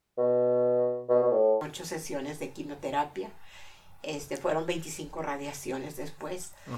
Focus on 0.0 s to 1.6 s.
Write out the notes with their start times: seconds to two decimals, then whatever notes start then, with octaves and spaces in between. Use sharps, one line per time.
0.18 B2
1.09 B2
1.22 B2
1.32 A2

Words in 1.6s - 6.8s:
ocho sesiones de quimioterapia. Este, fueron 25 radiaciones después.